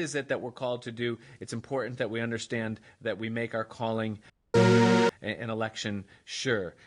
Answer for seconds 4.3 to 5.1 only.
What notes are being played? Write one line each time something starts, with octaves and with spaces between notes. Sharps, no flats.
A#2 F#3 A#4